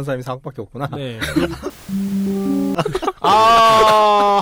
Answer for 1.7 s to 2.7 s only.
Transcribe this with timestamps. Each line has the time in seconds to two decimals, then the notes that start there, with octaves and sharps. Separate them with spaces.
1.89 G3
2.08 G3
2.26 G4
2.45 C#4